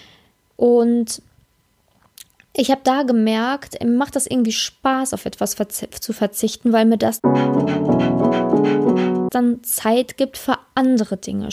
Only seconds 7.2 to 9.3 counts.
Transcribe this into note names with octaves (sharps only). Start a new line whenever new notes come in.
C#3 G#3 B3 F#4 C#5
F#2 D3 A3
E2 B2 F#3 C#4 E4
F#3 B3 E4 G#4 C#5
D3 G#3 B3 D4 G#4
F#3 B3 F#4 B4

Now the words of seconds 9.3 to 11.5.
dann Zeit gibt für andere Dinge.